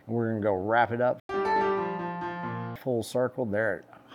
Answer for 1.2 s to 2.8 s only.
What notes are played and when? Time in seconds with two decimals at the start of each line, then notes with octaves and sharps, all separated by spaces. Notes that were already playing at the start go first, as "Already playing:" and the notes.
1.29 G3 G4
1.45 A4
1.56 G3 G4
1.77 F3
1.99 F3
2.21 F3
2.43 A#2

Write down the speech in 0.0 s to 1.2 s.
and we're going to go wrap it up